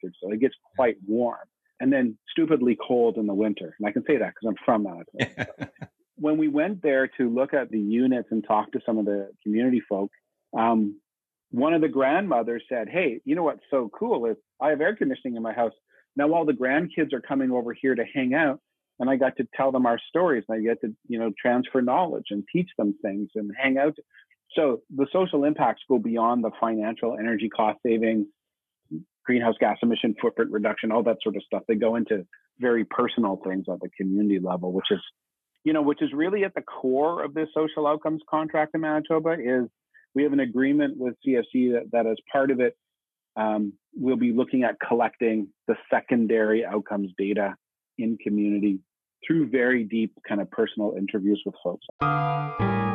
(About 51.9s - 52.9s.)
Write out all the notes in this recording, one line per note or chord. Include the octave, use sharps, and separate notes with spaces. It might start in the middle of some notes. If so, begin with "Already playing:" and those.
D3 B4 F5 D6 D#6
A2 G3 A#4 C#5 G#5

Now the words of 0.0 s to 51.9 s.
30. So it gets quite warm and then stupidly cold in the winter. And I can say that because I'm from Manitoba. when we went there to look at the units and talk to some of the community folk, um, one of the grandmothers said, Hey, you know what's so cool is I have air conditioning in my house. Now all the grandkids are coming over here to hang out and I got to tell them our stories and I get to, you know, transfer knowledge and teach them things and hang out. So the social impacts go beyond the financial energy cost savings, greenhouse gas emission footprint reduction, all that sort of stuff. They go into very personal things at the community level, which is, you know, which is really at the core of this social outcomes contract in Manitoba is we have an agreement with CFC that, that as part of it, um, we'll be looking at collecting the secondary outcomes data in community through very deep kind of personal interviews with folks